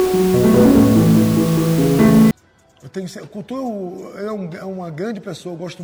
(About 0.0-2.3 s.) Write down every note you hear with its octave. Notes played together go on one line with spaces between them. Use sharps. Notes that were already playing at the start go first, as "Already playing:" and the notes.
Already playing: F#4
F#3
B2
A3
B2 B3
C#4
A2 A3
E3
E3
E3
E3
C#3
E3 A3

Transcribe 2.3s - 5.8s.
Eu tenho, o Cultura é, um, é uma grande pessoa, eu gosto